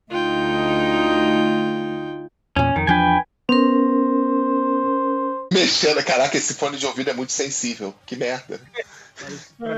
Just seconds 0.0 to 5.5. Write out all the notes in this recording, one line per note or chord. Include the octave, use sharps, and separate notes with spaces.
D2 D#4 F4 G5
E2 A#2 C#4
F2 D#3
E2 F3 D4 B4 G5 G#5
B3 C#4 A#4 C5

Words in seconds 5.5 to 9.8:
mexendo. Caraca, esse fone de ouvido é muito sensível. Que merda. Pra